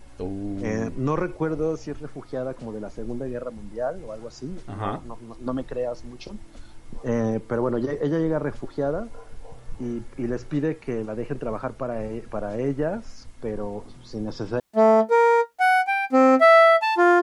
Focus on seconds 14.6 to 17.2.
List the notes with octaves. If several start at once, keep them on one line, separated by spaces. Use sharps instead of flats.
A3
A#4
F#5
G5
C4
E5
A5
F4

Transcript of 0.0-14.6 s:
Uh. Eh, no recuerdo si es refugiada como de la Segunda Guerra Mundial o algo así. Ajá. No, no- no me creas mucho. Eh, pero bueno, ya- ella llega refugiada y, y les pide que la dejen trabajar para, e- para ellas, pero sin necesidad